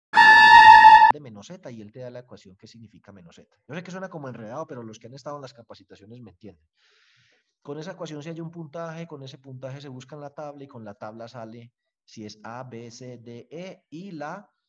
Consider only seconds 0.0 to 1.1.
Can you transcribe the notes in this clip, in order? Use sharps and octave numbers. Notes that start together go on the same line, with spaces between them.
A5 A#5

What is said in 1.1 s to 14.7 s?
de menos z, y él te da la ecuación que significa menos z. Yo sé que suena como enredado, pero los que han estado en las capacitaciones me entienden. Con esa ecuación se hay un puntaje, con ese puntaje se busca en la tabla, y con la tabla sale si es A, B, C, D, E, y la